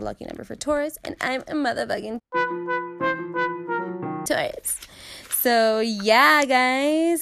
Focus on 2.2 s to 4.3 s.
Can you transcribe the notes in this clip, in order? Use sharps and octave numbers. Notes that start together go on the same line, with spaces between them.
F3 B4
F3
B4
E3 C5
F3
F3 B4
F3 A#4
F#3
F3
D#3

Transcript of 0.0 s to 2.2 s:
a lucky number for Taurus, and I'm a motherfucking